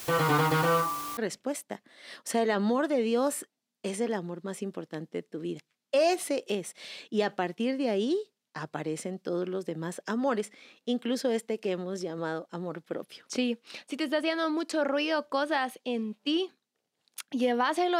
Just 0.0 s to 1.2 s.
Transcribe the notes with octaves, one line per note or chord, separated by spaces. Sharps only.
E3
D#3
D3
D#3
D#3
E3